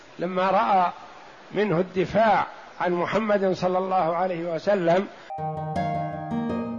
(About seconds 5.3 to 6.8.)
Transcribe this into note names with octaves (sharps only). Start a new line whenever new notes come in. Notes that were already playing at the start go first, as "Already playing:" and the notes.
Already playing: D#5 G5
D#3
D#3
D#3 C#5 F5
D#3
D#3
A#3
A#2 C5 D#5